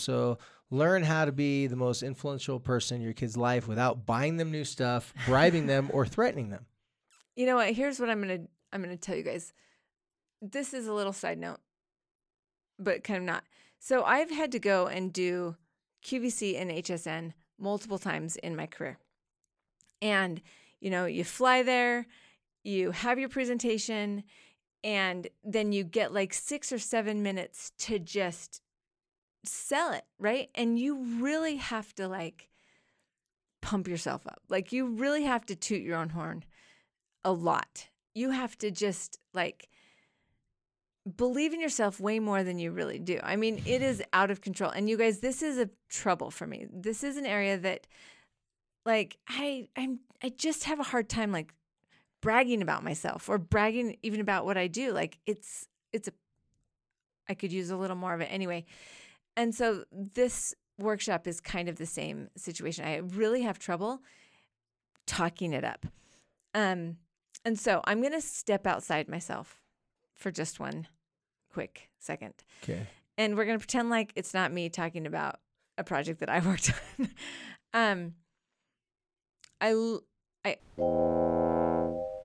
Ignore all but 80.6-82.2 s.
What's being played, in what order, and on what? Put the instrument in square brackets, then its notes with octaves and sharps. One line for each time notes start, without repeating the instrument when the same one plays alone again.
[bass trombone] E2 [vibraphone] C5 D#5 G5